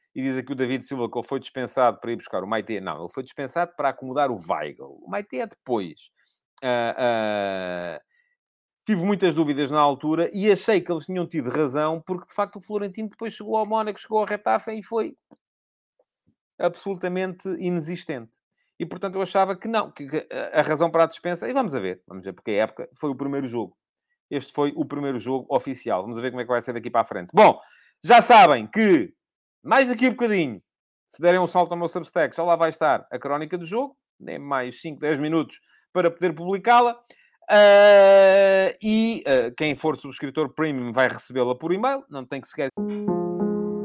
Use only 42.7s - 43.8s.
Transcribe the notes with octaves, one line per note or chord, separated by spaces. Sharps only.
G#3
F3
G#3